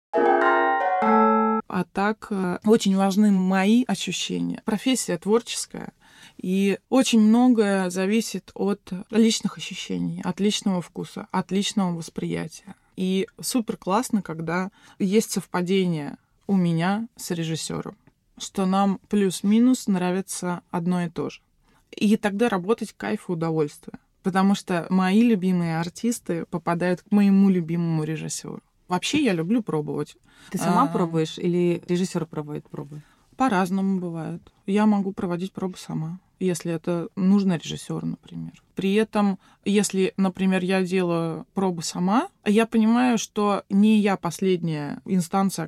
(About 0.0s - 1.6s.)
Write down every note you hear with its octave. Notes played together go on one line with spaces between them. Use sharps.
C#4 F4 G#4 A#4 E5 G#5
G5
A#5 C6 F6 A6 A#6
C#5 F#5
A3 A4 G#5 A5 E6 C7